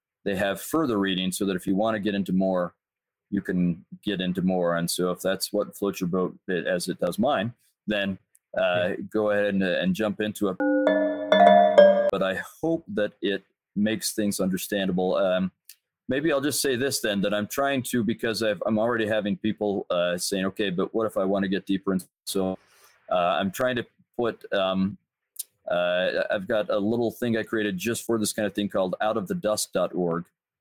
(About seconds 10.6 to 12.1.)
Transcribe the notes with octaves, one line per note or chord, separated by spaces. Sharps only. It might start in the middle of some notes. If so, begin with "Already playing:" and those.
Already playing: D4 C5
D#5
D#5
F5
D#5
D5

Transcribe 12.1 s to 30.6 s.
But I hope that it makes things understandable. Um, maybe I'll just say this then that I'm trying to because i am already having people uh, saying, okay, but what if I want to get deeper? And so uh, I'm trying to put. Um, uh, I've got a little thing I created just for this kind of thing called outofthedust.org.